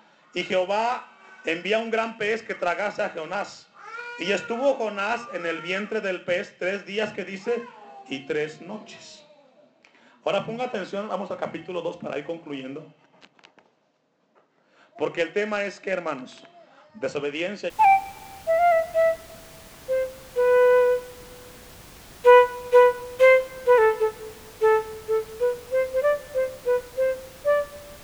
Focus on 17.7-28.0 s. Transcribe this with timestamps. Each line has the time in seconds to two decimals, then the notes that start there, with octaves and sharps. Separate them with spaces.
17.79 A5
17.84 G5
18.47 E5
18.59 F5
18.72 E5
18.94 E5
19.88 C5
20.36 B4
22.25 B4
22.73 B4
23.20 C5
23.67 B4
23.78 A4
24.00 A4
24.61 A4
25.08 A4
25.40 B4
25.72 C5
25.94 C5
26.03 D5
26.35 C5
26.66 B4
26.97 C5
27.45 D5